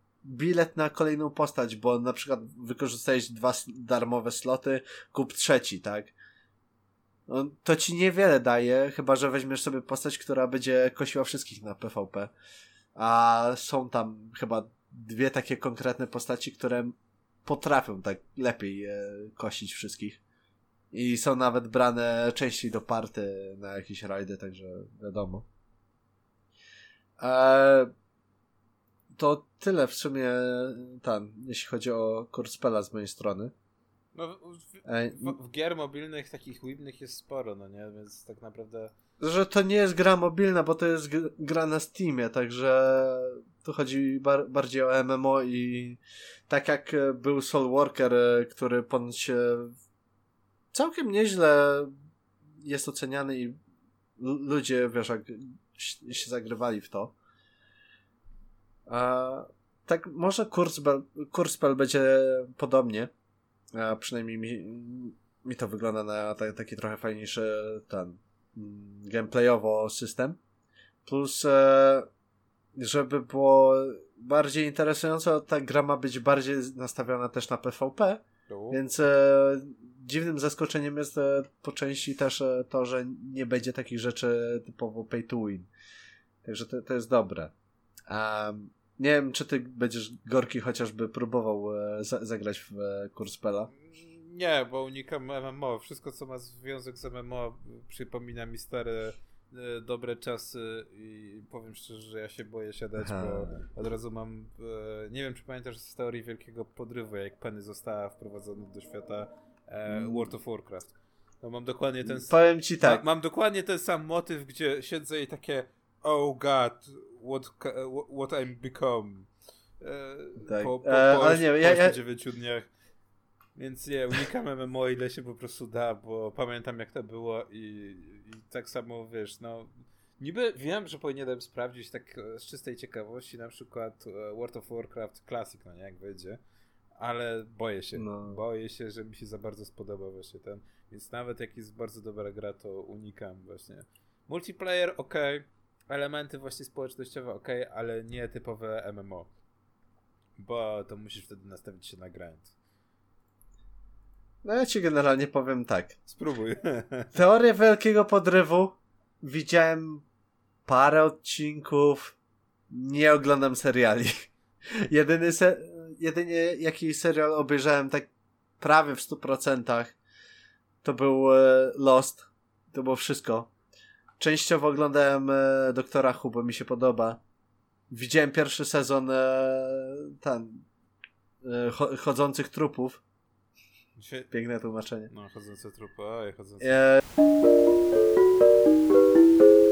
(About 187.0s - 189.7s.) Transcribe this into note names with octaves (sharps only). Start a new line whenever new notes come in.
D4 D#5
F4 A#4 D5
F4
A4 C#5
F#4
A#4 D5
D#4
G4 B4
E4
G#4 C5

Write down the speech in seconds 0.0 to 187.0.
bilet na kolejną postać, bo na przykład wykorzystałeś dwa darmowe sloty, kup trzeci, tak? No, to ci niewiele daje, chyba że weźmiesz sobie postać, która będzie kosiła wszystkich na PvP. A są tam chyba dwie takie konkretne postaci, które potrafią tak lepiej e, kosić wszystkich. I są nawet brane częściej do party na jakieś rajdy, także wiadomo. E, to tyle w sumie tam, jeśli chodzi o Corspela z mojej strony. No, w, w, w, gier mobilnych takich wibnych jest sporo, no nie? Więc tak naprawdę... Że to nie jest gra mobilna, bo to jest gra na Steamie, także tu chodzi bar bardziej o MMO i tak jak był Soul Worker, który ponoć całkiem nieźle jest oceniany i ludzie, wiesz, jak się zagrywali w to. A, tak, może Kurzspell, Kurzspell będzie podobnie. A przynajmniej mi, mi to wygląda na taki trochę fajniejszy ten gameplayowo system. Plus, e, żeby było bardziej interesująco, ta gra ma być bardziej nastawiona też na PvP. Więc e, dziwnym zaskoczeniem jest e, po części też to, że nie będzie takich rzeczy typowo pay to win. Także to, to jest dobre. Um, nie wiem, czy ty będziesz Gorki chociażby próbował e, za, zagrać w e, Kurspela? Nie, bo unikam MMO. Wszystko, co ma związek z MMO, przypomina mi stare e, dobre czasy i powiem szczerze, że ja się boję siadać, Aha. bo od razu mam. E, nie wiem, czy pamiętasz z teorii Wielkiego Podrywu, jak Penny została wprowadzona do świata e, mm. World of Warcraft. No mam dokładnie ten Powiem ci tak. Ma, mam dokładnie ten sam motyw, gdzie siedzę i takie oh god, what, what I'm become. Tak. Po, po, po, ale nie, ja, ja... 9 dniach. Więc nie, unikam MMO ile się po prostu da, bo pamiętam jak to było i, i tak samo wiesz, no niby wiem, że powinienem sprawdzić tak z czystej ciekawości na przykład e, World of Warcraft Classic, no nie, jak wyjdzie, ale boję się, no. boję się, że mi się za bardzo spodoba właśnie ten, więc nawet jak jest bardzo dobra gra, to unikam właśnie. Multiplayer, ok, elementy właśnie społecznościowe ok, ale nie typowe MMO. Bo to musisz wtedy nastawić się na grind. No ja ci generalnie powiem tak. Spróbuj. Teorię wielkiego podrywu widziałem parę odcinków. Nie oglądam seriali. Jedyny se jedynie jaki serial obejrzałem tak prawie w 100% to był e, Lost. To było wszystko. Częściowo oglądałem e, Doktora Who, bo mi się podoba. Widziałem pierwszy sezon e, ten chodzących trupów. Piękne tłumaczenie. No, chodzące trupy, oj, chodzące.